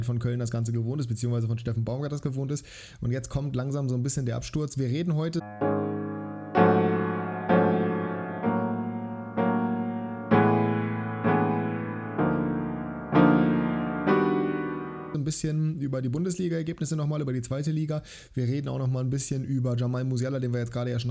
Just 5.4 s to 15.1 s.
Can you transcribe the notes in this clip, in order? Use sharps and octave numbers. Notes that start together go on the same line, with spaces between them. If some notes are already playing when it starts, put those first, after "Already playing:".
Already playing: G#2
G#2 D#3 G#3 C#4
G#2 F3 A3 C#4 F#4
G#2 F3 A3 C#4 F#4
A2 F#3 A#3
A2 F#3 A#3
A2 E3 G#3 B3
A2 E3 G#3 B3
D2 D3 F3 A#3 D#4
D2 D3 F3 A#3 D#4
D#3 G3 B3 D4 F#4